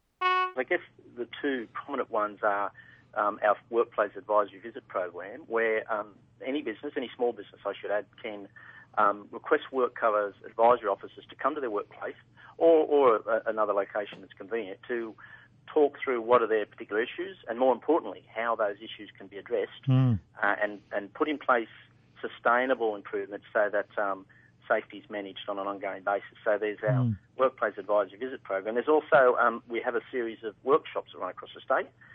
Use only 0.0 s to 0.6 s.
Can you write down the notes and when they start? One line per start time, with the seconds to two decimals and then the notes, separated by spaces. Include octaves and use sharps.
0.22 F#4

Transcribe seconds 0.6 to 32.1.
I guess the two prominent ones are um, our workplace advisory visit program, where um, any business, any small business, I should add, can um, request WorkCover's advisory officers to come to their workplace or, or a, another location that's convenient to talk through what are their particular issues and, more importantly, how those issues can be addressed mm. uh, and, and put in place sustainable improvements so that um, safety is managed on an ongoing basis. So there's our mm. workplace advisory visit program. There's also um, we have a series of workshops that run across the state.